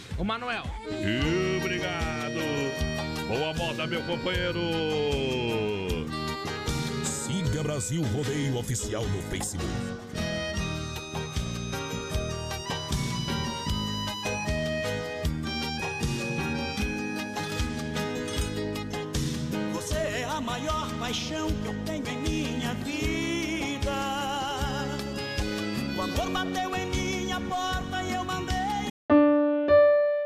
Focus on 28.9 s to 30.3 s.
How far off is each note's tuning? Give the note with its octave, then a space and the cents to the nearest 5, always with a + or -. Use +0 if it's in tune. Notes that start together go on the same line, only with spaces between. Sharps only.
D4 +0
D5 -5